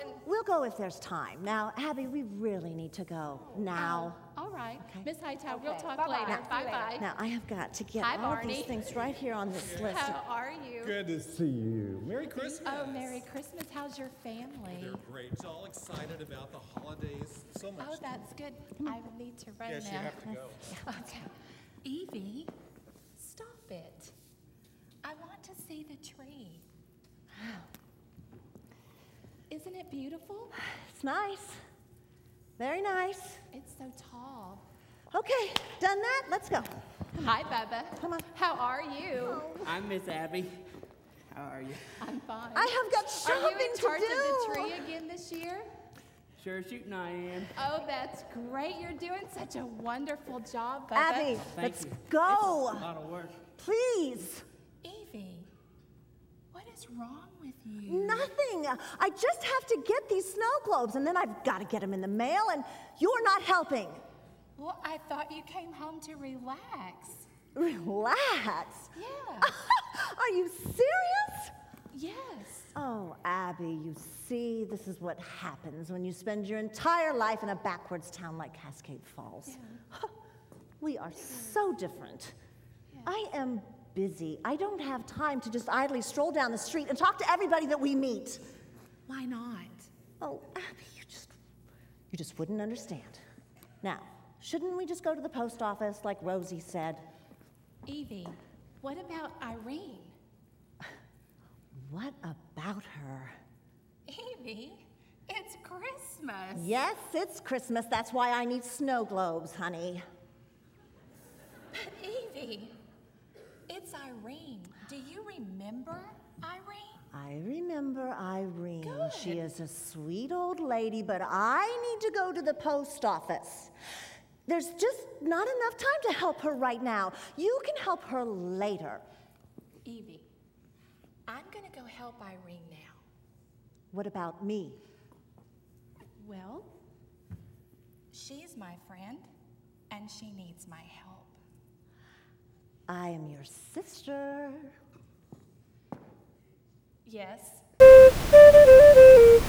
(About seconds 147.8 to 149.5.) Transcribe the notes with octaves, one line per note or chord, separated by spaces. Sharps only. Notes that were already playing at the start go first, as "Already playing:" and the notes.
Already playing: C5
D5
D5
C5
D5
C5
A#4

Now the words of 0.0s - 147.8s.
and- We'll go if there's time. Now, Abby, we really need to go now. Oh. All right. Okay. Miss Hightower, we'll talk Bye-bye. later. Now, see you later. Bye-bye. Now, I have got to get Hi, all of these Barney. things right here on this list. How are you? Good to see you. Merry Christmas. Oh, Merry Christmas. How's your family? They're great. It's All excited about the holidays. So much. Oh, that's good. I need to run yes, now. you have to go. Okay. Evie, stop it. I want to see the tree. Isn't it beautiful? It's nice. Very nice. It's so tall. Okay, done that? Let's go. Hi, Bubba. Come on. How are you? I'm Miss Abby. How are you? I'm fine. I have got Are you shopping in to charge of the tree again this year? Sure shooting I am. Oh, that's great. You're doing such a wonderful job, Bubba. Abby, Thank let's you. A go. lot of work. Please. What is wrong with you? Nothing. I just have to get these snow globes, and then I've got to get them in the mail, and you're not helping. Well, I thought you came home to relax. Relax. Yeah. Are you serious? yes. Oh, Abby, you see, this is what happens when you spend your entire life in a backwards town like Cascade Falls. We are so different. I am busy. I don't have time to just idly stroll down the street and talk to everybody that we meet. Why not? Oh, Abby, you just you just wouldn't understand. Now, shouldn't we just go to the post office like Rosie said? Evie, what about Irene? What about her? Evie, it's Christmas. Yes, it's Christmas. That's why I need snow globes, honey. But Evie, it's Irene. Do you remember Irene? I remember Irene. Good. She is a sweet old lady, but I need to go to the post office. There's just not enough time to help her right now. You can help her later. Evie, I'm gonna go help Irene now. What about me? Well, she's my friend, and she needs my help. I am your sister. Yes,